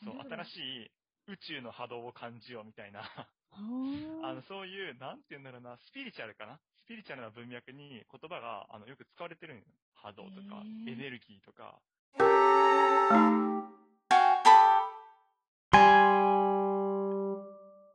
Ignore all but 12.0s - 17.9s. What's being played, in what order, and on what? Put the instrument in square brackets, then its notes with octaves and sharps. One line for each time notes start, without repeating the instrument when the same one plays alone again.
[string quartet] C#4 A#5 [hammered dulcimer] G4 [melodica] A4 [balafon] A#4
[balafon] A3 D#4
[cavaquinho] F#4 F5 G5 G#5
G4 A4 B5 D#6
[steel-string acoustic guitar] G3 [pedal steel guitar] G#5 C6